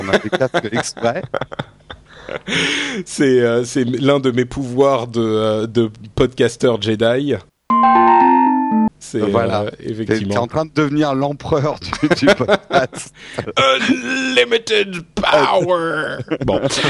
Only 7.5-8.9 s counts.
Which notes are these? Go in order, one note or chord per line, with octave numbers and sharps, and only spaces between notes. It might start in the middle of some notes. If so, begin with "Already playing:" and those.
A#3 C6
G5
F4 A5
A#5
C4 A5
D#4
A3